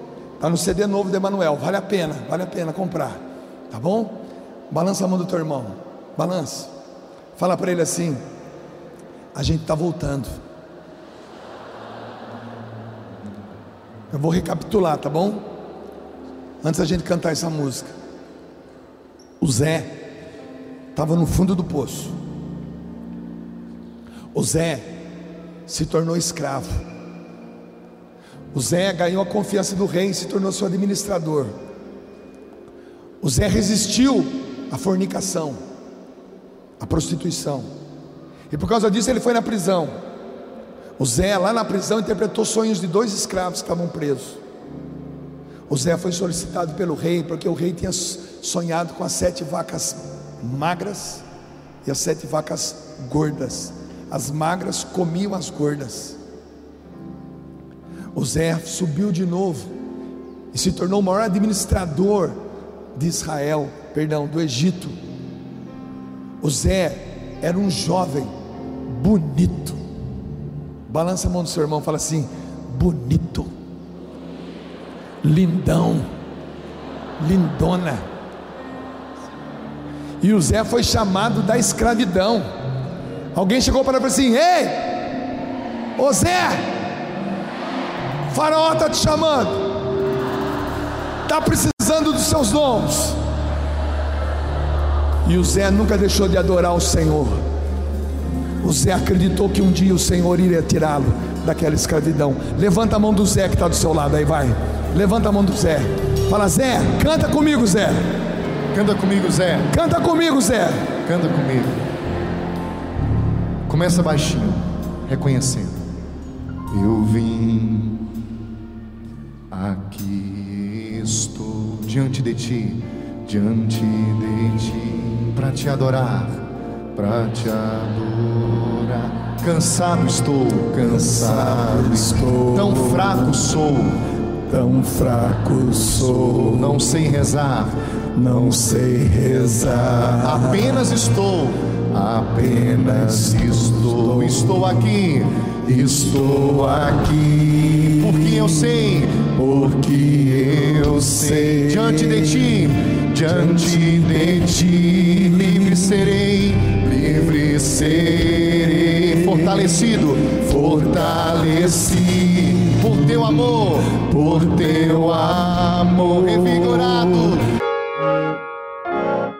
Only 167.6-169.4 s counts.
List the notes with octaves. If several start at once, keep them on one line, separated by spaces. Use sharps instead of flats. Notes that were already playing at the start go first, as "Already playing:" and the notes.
Already playing: G#4 A#4 C#5
D#3 C#4 G#4 C#5
F4
A#2 F3 G#3 C#4 G#4